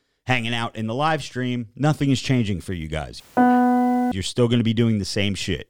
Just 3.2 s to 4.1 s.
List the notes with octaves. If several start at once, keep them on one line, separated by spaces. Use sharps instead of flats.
B3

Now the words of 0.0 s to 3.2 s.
hanging out in the live stream nothing is changing for you guys.